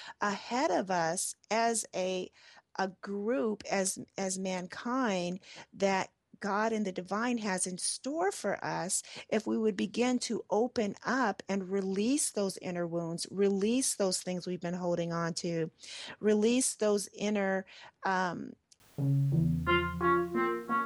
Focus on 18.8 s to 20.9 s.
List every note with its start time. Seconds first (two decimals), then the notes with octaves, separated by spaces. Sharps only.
18.98 C#3
19.32 E2
19.67 F3 F4
20.01 C#4 F4
20.35 A#3 C4
20.69 A#3 C#4